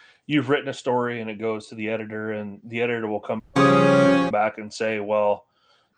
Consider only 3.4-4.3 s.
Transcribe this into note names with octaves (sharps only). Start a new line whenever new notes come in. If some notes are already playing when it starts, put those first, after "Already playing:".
C#3 F3 G3 C#4 G#4 C#5 D#6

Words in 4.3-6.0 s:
back and say, well,